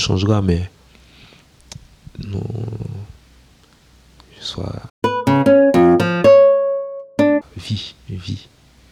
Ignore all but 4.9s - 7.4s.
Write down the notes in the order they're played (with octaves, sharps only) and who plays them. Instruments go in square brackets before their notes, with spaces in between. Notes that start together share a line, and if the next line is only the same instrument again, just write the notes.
[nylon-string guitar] B4
C#3
C#4
F2
F3
C#5
D4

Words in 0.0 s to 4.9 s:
changera mais non je sois